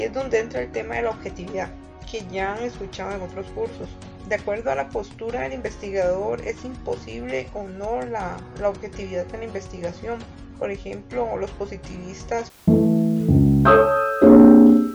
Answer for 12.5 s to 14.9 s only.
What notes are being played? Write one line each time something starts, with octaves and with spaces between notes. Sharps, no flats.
E3 A3
C#2
A4 C#5 D#6 E6 G6
A#3 C4 D4 G4 G#4 C#5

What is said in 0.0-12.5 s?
es donde entra el tema de la objetividad, que ya han escuchado en otros cursos. De acuerdo a la postura del investigador, es imposible o no la, objetividad en la investigación. Por ejemplo, los positivistas